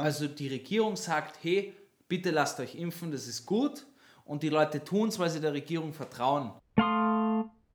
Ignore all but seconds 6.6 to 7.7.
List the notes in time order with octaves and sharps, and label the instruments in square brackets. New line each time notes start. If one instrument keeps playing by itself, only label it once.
[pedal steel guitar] A3 F5 C6 D#6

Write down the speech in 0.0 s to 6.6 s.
Also die Regierung sagt, hey, bitte lasst euch impfen, das ist gut. Und die Leute tun es, weil sie der Regierung vertrauen.